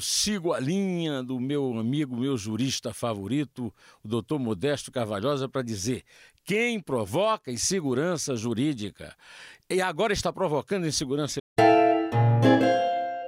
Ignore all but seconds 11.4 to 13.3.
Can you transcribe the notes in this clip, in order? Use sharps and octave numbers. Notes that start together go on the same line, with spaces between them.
E4 A4 E5 F5 G5 A5
A#2 C#3
C4 E4 G#4 D5
C5 F5